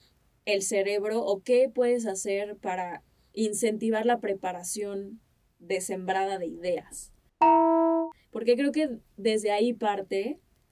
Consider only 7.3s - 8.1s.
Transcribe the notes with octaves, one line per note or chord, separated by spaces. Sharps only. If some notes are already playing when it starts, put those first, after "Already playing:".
E4 A#5